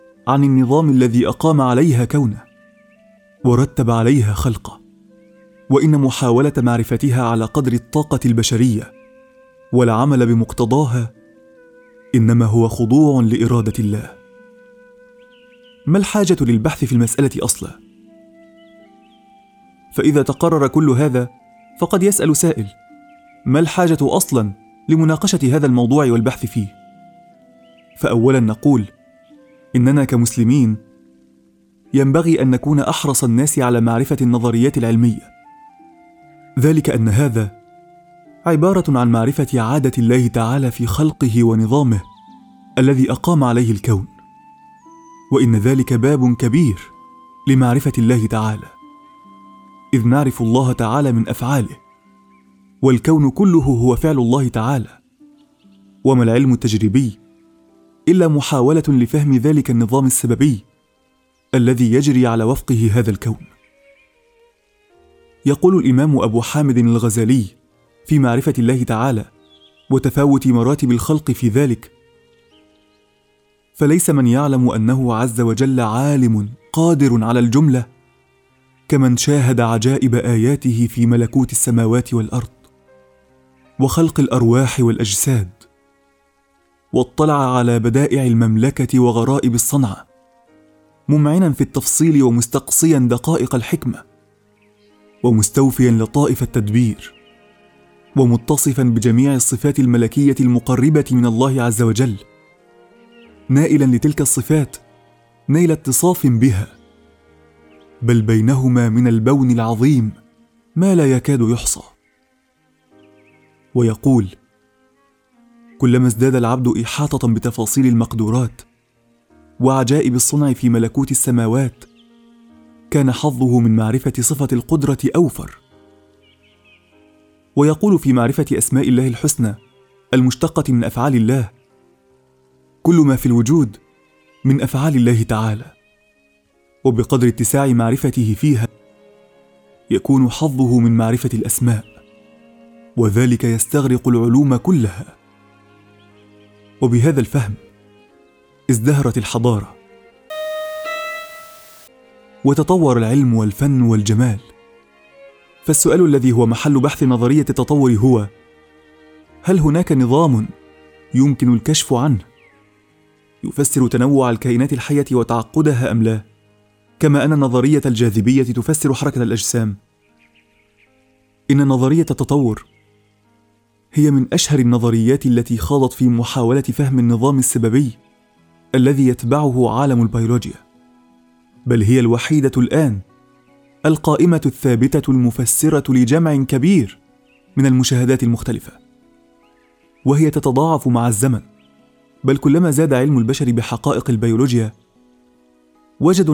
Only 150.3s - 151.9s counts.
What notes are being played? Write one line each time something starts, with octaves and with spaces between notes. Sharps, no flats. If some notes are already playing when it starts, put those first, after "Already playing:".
Already playing: D#5
E5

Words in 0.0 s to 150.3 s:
عن النظام الذي أقام عليها كونه ورتب عليها خلقه. وإن محاولة معرفتها على قدر الطاقة البشرية والعمل بمقتضاها إنما هو خضوع لإرادة الله. ما الحاجة للبحث في المسألة أصلا؟ فإذا تقرر كل هذا فقد يسأل سائل ما الحاجة أصلا لمناقشة هذا الموضوع والبحث فيه. فاولا نقول إننا كمسلمين ينبغي أن نكون أحرص الناس على معرفة النظريات العلمية. ذلك أن هذا عبارة عن معرفة عادة الله تعالى في خلقه ونظامه الذي أقام عليه الكون. وإن ذلك باب كبير لمعرفة الله تعالى إذ نعرف الله تعالى من أفعاله. والكون كله هو فعل الله تعالى. وما العلم التجريبي إلا محاولة لفهم ذلك النظام السببي الذي يجري على وفقه هذا الكون. يقول الإمام أبو حامد الغزالي في معرفة الله تعالى وتفاوت مراتب الخلق في ذلك فليس من يعلم أنه عز وجل عالم قادر على الجملة كمن شاهد عجائب آياته في ملكوت السماوات والأرض وخلق الأرواح والأجساد واطلع على بدائع المملكة وغرائب الصنعة ممعنا في التفصيل ومستقصيا دقائق الحكمة ومستوفيا لطائف التدبير ومتصفا بجميع الصفات الملكية المقربة من الله عز وجل نائلا لتلك الصفات نيل اتصاف بها بل بينهما من البون العظيم ما لا يكاد يحصى. ويقول كلما ازداد العبد إحاطة بتفاصيل المقدورات وعجائب الصنع في ملكوت السماوات كان حظه من معرفة صفة القدرة أوفر. ويقول في معرفة أسماء الله الحسنى المشتقة من أفعال الله كل ما في الوجود من أفعال الله تعالى وبقدر اتساع معرفته فيها يكون حظه من معرفة الأسماء. وذلك يستغرق العلوم كلها. وبهذا الفهم ازدهرت الحضارة